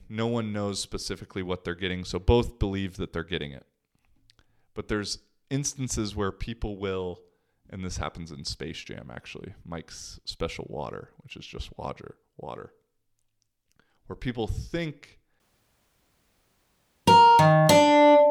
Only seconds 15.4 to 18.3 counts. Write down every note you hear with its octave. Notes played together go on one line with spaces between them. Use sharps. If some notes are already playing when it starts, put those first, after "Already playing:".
A#4
D#3
D4